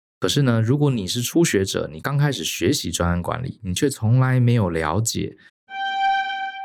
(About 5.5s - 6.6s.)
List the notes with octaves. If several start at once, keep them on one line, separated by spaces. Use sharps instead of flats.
G5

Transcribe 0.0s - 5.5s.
可是呢，如果你是初学者，你刚开始学习专案管理，你却从来没有了解